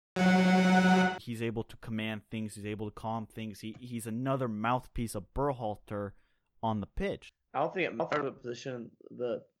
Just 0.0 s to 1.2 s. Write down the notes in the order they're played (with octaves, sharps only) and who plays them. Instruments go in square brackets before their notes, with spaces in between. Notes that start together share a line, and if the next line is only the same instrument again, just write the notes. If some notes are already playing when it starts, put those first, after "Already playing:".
[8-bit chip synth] F#3 F#5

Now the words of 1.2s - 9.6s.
He's able to command things. He's able to calm things. He, he's another mouthpiece of Berhalter on the pitch. I don't think it matters what position the,